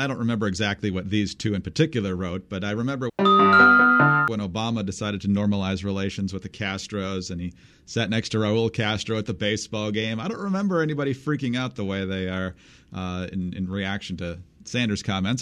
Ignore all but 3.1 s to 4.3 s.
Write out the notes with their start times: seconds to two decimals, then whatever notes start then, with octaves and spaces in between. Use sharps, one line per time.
3.19 G3
3.25 D#6
3.39 G2
3.53 F6
3.59 B3
3.79 B3
4.00 D3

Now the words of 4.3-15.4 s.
when Obama decided to normalize relations with the Castros and he sat next to Raul Castro at the baseball game. I don't remember anybody freaking out the way they are uh, in, in reaction to Sanders' comments,